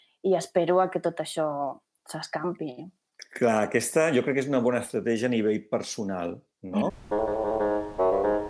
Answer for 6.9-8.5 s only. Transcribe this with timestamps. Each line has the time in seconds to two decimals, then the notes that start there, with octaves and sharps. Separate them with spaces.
7.11 G#2
7.19 A2
7.27 G#2
7.35 A2
7.44 G#2
7.51 A2
7.59 G#2
7.99 F#2
8.11 G2
8.23 G#2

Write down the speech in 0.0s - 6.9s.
i espero a que tot això s'escampi. Clar, aquesta jo crec que és una bona estratègia a nivell personal, no?